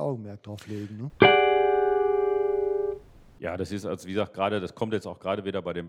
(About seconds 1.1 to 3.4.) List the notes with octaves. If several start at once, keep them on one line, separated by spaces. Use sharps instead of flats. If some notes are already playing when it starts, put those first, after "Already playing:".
G4 G#4 D5 F#5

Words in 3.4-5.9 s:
Ja, das ist, also wie gesagt, gerade, das kommt jetzt auch gerade wieder bei den